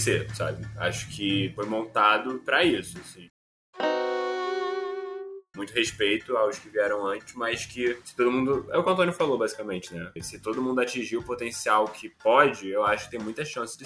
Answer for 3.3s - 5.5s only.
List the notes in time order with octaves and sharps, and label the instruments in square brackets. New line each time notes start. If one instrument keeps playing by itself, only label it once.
[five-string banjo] C4 D#4 [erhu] F#4 [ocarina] B4
[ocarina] G4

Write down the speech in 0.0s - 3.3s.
ser, sabe? Acho que foi montado para isso, assim.